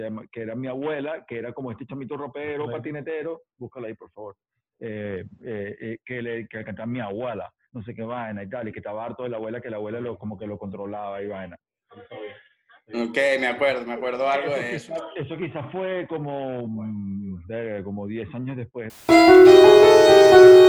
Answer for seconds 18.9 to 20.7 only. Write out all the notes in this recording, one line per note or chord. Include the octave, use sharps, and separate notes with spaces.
E4 F5
F#4
G4 D#5
G#4
A4
G4
F#4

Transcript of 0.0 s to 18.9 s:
llama, que era mi abuela, que era como este chamito ropero, patinetero, búscala ahí por favor, eh, eh, eh, que le que cantaba mi abuela, no sé qué vaina y tal, y que estaba harto de la abuela, que la abuela lo, como que lo controlaba y vaina. Ok, me acuerdo, me acuerdo algo de eso. eso quizás fue como, mm, como 10 años después